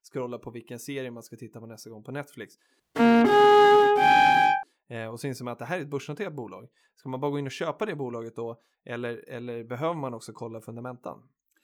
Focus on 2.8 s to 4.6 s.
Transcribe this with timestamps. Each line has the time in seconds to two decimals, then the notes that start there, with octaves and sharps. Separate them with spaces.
2.97 A#3
3.28 G#4
4.00 G5 G#5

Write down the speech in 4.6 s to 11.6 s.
Eh, och så inser man att det här är ett börsnoterat bolag. Ska man bara gå in och köpa det bolaget då? Eller, eller behöver man också kolla fundamentan?